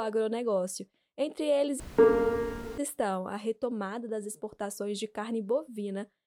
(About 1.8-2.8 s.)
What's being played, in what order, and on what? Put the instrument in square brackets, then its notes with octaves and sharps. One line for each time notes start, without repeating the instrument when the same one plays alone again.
[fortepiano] A#3